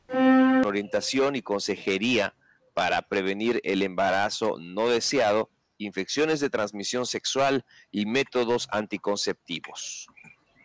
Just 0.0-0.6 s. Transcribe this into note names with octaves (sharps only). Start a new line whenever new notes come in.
C4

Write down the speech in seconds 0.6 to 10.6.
orientación y consejería para prevenir el embarazo no deseado, infecciones de transmisión sexual y métodos anticonceptivos.